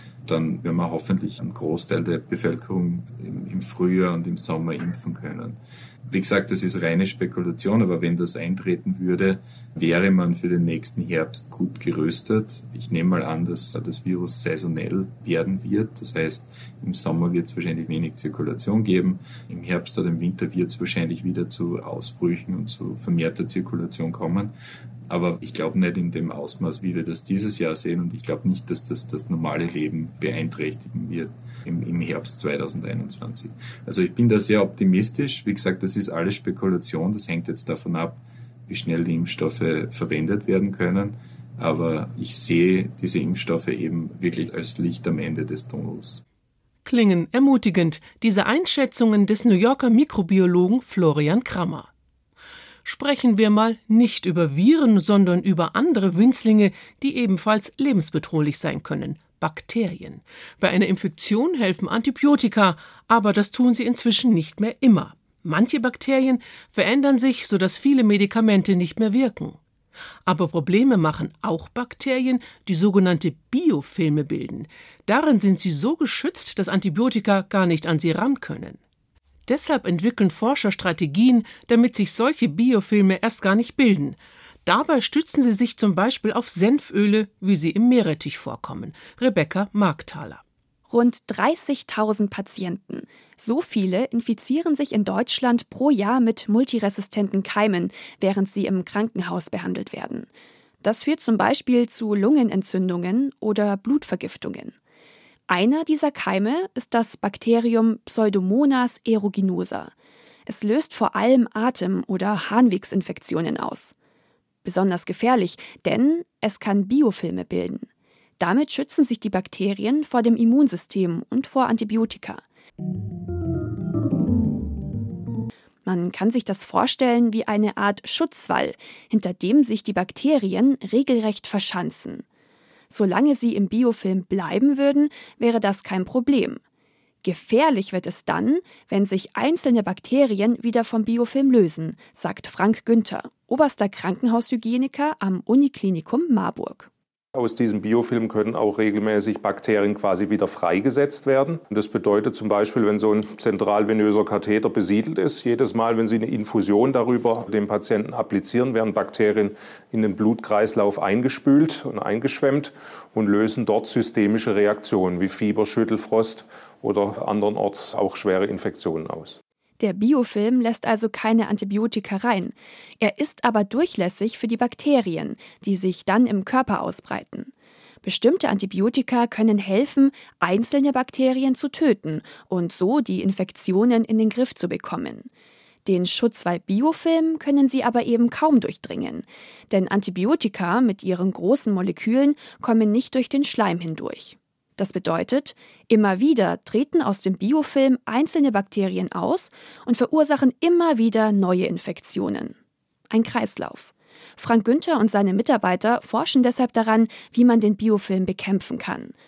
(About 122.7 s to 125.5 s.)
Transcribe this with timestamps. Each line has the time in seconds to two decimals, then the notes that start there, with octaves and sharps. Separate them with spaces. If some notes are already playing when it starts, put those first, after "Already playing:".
122.79 D#3 F#3
122.95 G#2
123.11 F3
123.28 F2 F4
123.41 C3 F3 E4
123.54 D#4 F4
123.61 A2
123.77 E3 G3
123.94 A2 D4 E4
124.03 C#4 D#4
124.11 E3 G3 C4 D4
124.20 A#3
124.27 F#2 A3 B3
124.44 D3 G3
124.60 D2
124.77 D3 G3
124.93 G#2 A#3
125.10 F3
125.26 A#2 A#3
125.35 A3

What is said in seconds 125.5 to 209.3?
Man kann sich das vorstellen wie eine Art Schutzwall, hinter dem sich die Bakterien regelrecht verschanzen. Solange sie im Biofilm bleiben würden, wäre das kein Problem. Gefährlich wird es dann, wenn sich einzelne Bakterien wieder vom Biofilm lösen, sagt Frank Günther, oberster Krankenhaushygieniker am Uniklinikum Marburg. Aus diesem Biofilm können auch regelmäßig Bakterien quasi wieder freigesetzt werden. Das bedeutet zum Beispiel, wenn so ein zentralvenöser Katheter besiedelt ist, jedes Mal, wenn Sie eine Infusion darüber dem Patienten applizieren, werden Bakterien in den Blutkreislauf eingespült und eingeschwemmt und lösen dort systemische Reaktionen wie Fieber, Schüttelfrost oder andernorts auch schwere Infektionen aus. Der Biofilm lässt also keine Antibiotika rein. Er ist aber durchlässig für die Bakterien, die sich dann im Körper ausbreiten. Bestimmte Antibiotika können helfen, einzelne Bakterien zu töten und so die Infektionen in den Griff zu bekommen. Den Schutzwall Biofilm können sie aber eben kaum durchdringen, denn Antibiotika mit ihren großen Molekülen kommen nicht durch den Schleim hindurch. Das bedeutet, immer wieder treten aus dem Biofilm einzelne Bakterien aus und verursachen immer wieder neue Infektionen. Ein Kreislauf. Frank Günther und seine Mitarbeiter forschen deshalb daran, wie man den Biofilm bekämpfen kann.